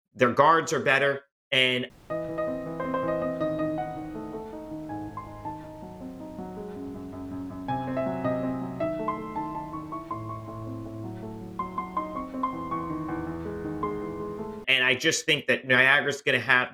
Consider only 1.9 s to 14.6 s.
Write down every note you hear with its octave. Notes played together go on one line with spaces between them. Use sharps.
E3 D#5
E3
D#5
C4
E3
C4 C5
C5
E3 D#5
C4 D#5
D#3 D#5
D#3 D#5
D#3 F#5
D#3
A3
A3
D#4
D#3
G#2 G#5
G#2
C6
D#4
D#3 A5
D#4
F#3
C4
D#4
F#3
G#3
F#2
F#2
F#2
F#2
F#2
C3 G#5
C4
E5
F#3
C3 D#5
C4
F#3
D#3 E5
A3
C6
A3
D#3 A5
D#3 A5
D#3 C#6
E4 C#6
A2 C6
E4 C#6
A2
C4
A2
F#3
A3
F#3
F#3 C6
F#3 C6
D#4 C6
C4 C#6
C4
C6
E2
E2 C#6
D#3
E2
E2
G#3
D#3
G#3 C6
E2
G#3
A3